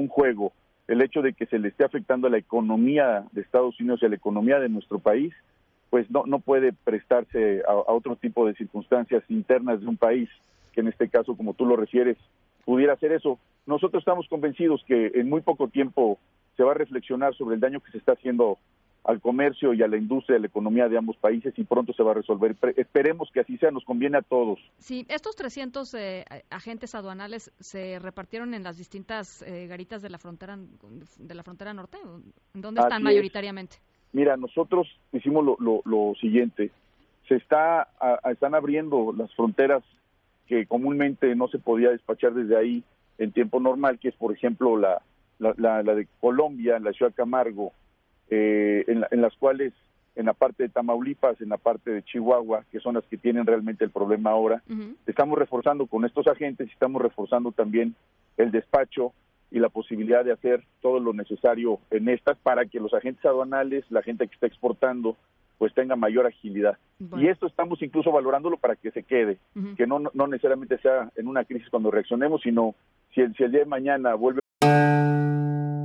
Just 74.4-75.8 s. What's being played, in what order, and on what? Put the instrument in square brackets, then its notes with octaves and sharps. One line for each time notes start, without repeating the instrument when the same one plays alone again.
[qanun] D3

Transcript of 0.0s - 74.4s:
un juego el hecho de que se le esté afectando a la economía de Estados Unidos y a la economía de nuestro país, pues no, no puede prestarse a, otro tipo de circunstancias internas de un país, que en este caso, como tú lo refieres, pudiera ser eso. Nosotros estamos convencidos que en muy poco tiempo se va a reflexionar sobre el daño que se está haciendo al comercio y a la industria, a la economía de ambos países y pronto se va a resolver. Esperemos que así sea, nos conviene a todos. Sí, estos 300 eh, agentes aduanales se repartieron en las distintas eh, garitas de la frontera de la frontera norte. ¿Dónde están mayoritariamente? Mira, nosotros hicimos lo, siguiente. Se está están abriendo las fronteras que comúnmente no se podía despachar desde ahí en tiempo normal, que es por ejemplo la, la, la de Colombia, la ciudad de Camargo, eh, en, las cuales en la parte de Tamaulipas, en la parte de Chihuahua, que son las que tienen realmente el problema ahora, estamos reforzando con estos agentes y estamos reforzando también el despacho y la posibilidad de hacer todo lo necesario en estas para que los agentes aduanales, la gente que está exportando, pues tenga mayor agilidad. Y esto estamos incluso valorándolo para que se quede, que no, no necesariamente sea en una crisis cuando reaccionemos, sino si el, si el día de mañana vuelve